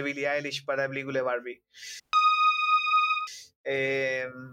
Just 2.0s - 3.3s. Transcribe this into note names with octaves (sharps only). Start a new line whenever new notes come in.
D#6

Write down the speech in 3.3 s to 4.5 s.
Eh,